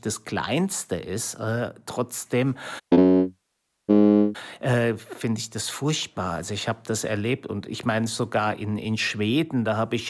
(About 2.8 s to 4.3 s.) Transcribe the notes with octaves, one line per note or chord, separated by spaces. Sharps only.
F2
F#2
G#2